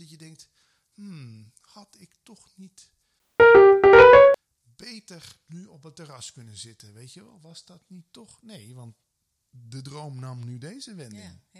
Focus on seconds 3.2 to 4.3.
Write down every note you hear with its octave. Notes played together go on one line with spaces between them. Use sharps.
A#4
G4
G4
A#4
B4
C#5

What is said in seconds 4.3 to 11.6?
beter nu op het terras kunnen zitten? Weet je wel, was dat niet toch? Nee, want de droom nam nu deze wending. Ja,